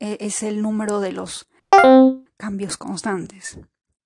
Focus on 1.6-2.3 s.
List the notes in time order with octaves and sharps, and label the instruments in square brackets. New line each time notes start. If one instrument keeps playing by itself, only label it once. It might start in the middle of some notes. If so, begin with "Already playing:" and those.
[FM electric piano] G4
F5
C4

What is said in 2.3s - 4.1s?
cambios constantes,